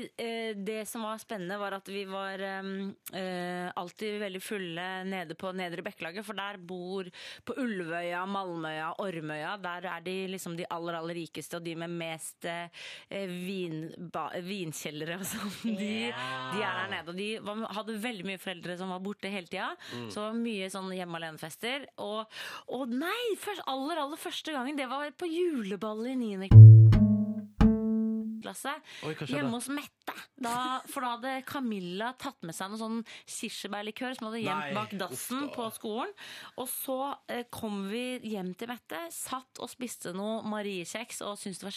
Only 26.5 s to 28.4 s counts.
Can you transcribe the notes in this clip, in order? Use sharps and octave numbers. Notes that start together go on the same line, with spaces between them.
A2
G#3 A3
A3